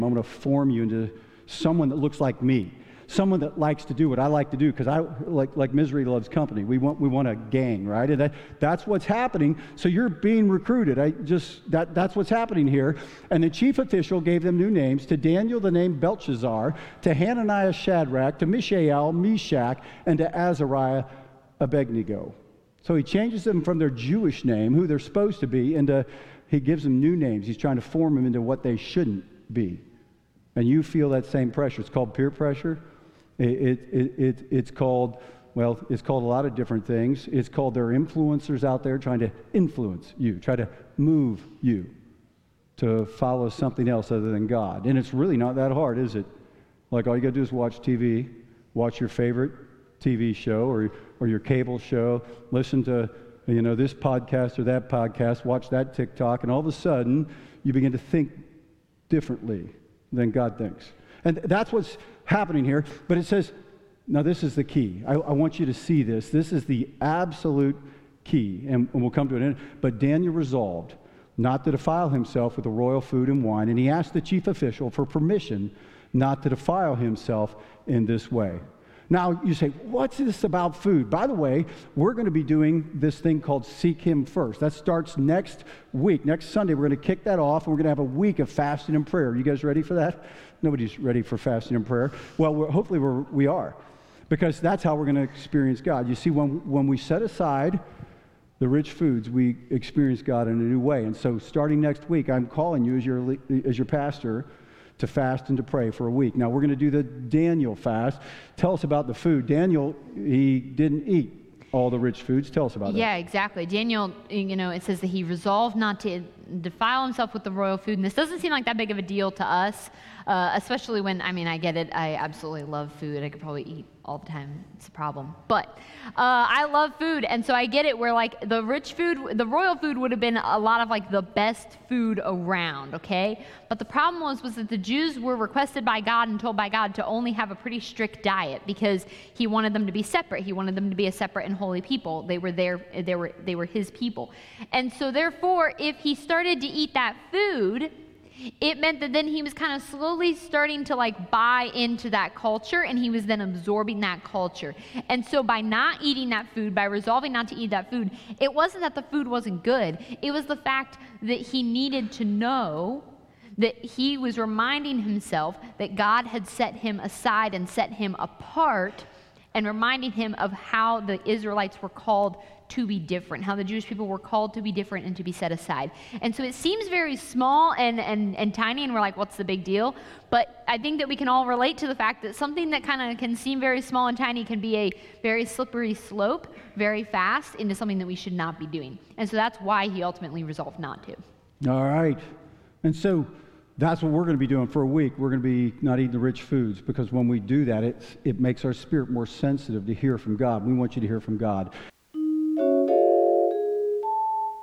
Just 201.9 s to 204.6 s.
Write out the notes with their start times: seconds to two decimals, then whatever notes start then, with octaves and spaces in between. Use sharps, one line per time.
202.14 D#4
202.57 C#4 F#4 C#5 E5
202.88 F4 G4 A4 C#5 D#5 F5
203.51 G#4
204.03 A5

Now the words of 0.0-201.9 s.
I'm going to form you into someone that looks like me someone that likes to do what I like to do because I like like misery loves company. We want we want a gang, right? And that, that's what's happening. So you're being recruited. I just that that's what's happening here. And the chief official gave them new names. To Daniel the name Belshazzar, to Hananiah Shadrach, to Mishael Meshach, and to Azariah Abednego. So he changes them from their Jewish name, who they're supposed to be, into he gives them new names. He's trying to form them into what they shouldn't be. And you feel that same pressure. It's called peer pressure. It, it, it, it's called, well, it's called a lot of different things. It's called there are influencers out there trying to influence you, try to move you to follow something else other than God. And it's really not that hard, is it? Like all you got to do is watch TV, watch your favorite TV show or, or your cable show, listen to you know this podcast or that podcast, watch that TikTok, and all of a sudden you begin to think differently than God thinks. And that's what's happening here. But it says, now this is the key. I, I want you to see this. This is the absolute key. And, and we'll come to it. But Daniel resolved not to defile himself with the royal food and wine. And he asked the chief official for permission not to defile himself in this way. Now, you say, what's this about food? By the way, we're going to be doing this thing called Seek Him First. That starts next week. Next Sunday, we're going to kick that off, and we're going to have a week of fasting and prayer. Are you guys ready for that? Nobody's ready for fasting and prayer. Well, we're, hopefully we're, we are, because that's how we're going to experience God. You see, when, when we set aside the rich foods, we experience God in a new way. And so, starting next week, I'm calling you as your, as your pastor to fast and to pray for a week. Now, we're going to do the Daniel fast. Tell us about the food. Daniel, he didn't eat all the rich foods. Tell us about yeah, that. Yeah, exactly. Daniel, you know, it says that he resolved not to defile himself with the royal food. And this doesn't seem like that big of a deal to us, uh, especially when, I mean, I get it. I absolutely love food. I could probably eat all the time. It's a problem. But uh, I love food. And so I get it where, like, the rich food, the royal food would have been a lot of, like, the best food around, okay? But the problem was, was that the Jews were requested by God and told by God to only have a pretty strict diet because he wanted them to be separate. He wanted them to be a separate and holy people. They were there, they were, they were his people. And so, therefore, if he started to eat that food, it meant that then he was kind of slowly starting to like buy into that culture and he was then absorbing that culture. And so by not eating that food, by resolving not to eat that food, it wasn't that the food wasn't good. It was the fact that he needed to know that he was reminding himself that God had set him aside and set him apart and reminding him of how the Israelites were called to be different, how the Jewish people were called to be different and to be set aside. And so it seems very small and, and, and tiny, and we're like, what's the big deal? But I think that we can all relate to the fact that something that kind of can seem very small and tiny can be a very slippery slope very fast into something that we should not be doing. And so that's why he ultimately resolved not to. All right. And so that's what we're going to be doing for a week. We're going to be not eating the rich foods because when we do that, it, it makes our spirit more sensitive to hear from God. We want you to hear from God.